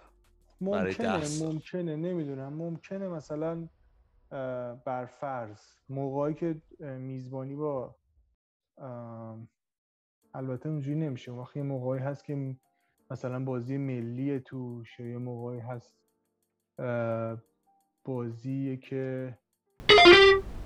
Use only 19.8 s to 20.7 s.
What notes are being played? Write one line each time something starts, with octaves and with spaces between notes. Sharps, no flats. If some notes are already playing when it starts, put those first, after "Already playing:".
G#4
F5
F4
G4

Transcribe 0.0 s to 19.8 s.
ممکنه ممکنه نمی‌دونم. ممکنه مثلا بر فرض موقعی که میزبانی با البته اونجوری نمیشه. وقتی یه موقعی هست که مثلا بازی ملی توش یه موقعی هست بازی که